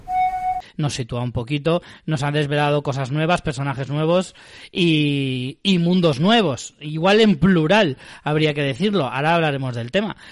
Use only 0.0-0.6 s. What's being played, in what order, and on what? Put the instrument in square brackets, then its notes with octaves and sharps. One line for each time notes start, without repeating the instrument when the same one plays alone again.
[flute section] F#5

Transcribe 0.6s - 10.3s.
nos sitúa un poquito, nos han desvelado cosas nuevas, personajes nuevos y, y mundos nuevos. Igual en plural, habría que decirlo. Ahora hablaremos del tema.